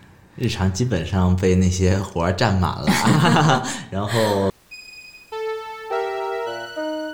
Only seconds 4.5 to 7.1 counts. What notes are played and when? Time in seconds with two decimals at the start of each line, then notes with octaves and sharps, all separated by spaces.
4.71 D#7
5.32 A4
5.91 G4 A#4 E5
6.46 A#2 F#6
6.77 D#4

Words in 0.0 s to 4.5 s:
日常基本上被那些活儿占满了，然后